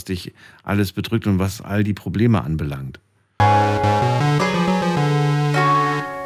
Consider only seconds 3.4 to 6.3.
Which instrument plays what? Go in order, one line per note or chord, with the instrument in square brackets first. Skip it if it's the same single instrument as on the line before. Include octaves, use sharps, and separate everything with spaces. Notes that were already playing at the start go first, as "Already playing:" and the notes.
Already playing: [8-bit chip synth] G#2 [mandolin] C#4 G#4 B4 F#5
[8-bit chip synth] G#2
B2
D3
[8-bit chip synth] F#3 [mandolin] G#4 B4 D5
[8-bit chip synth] F3
F#3
F3
D3
[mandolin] C#4 F#4 C#5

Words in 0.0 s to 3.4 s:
dich alles bedrückt und was all die Probleme anbelangt.